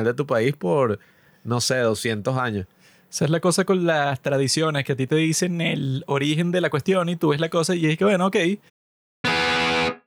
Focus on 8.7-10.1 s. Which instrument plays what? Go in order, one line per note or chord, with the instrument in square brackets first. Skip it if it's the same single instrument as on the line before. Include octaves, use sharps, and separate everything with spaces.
[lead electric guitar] B3 G#4